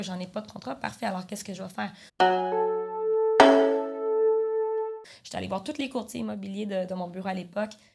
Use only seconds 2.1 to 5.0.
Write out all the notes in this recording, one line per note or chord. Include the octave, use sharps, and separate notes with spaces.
F#3 G#5
A4
C#4 E4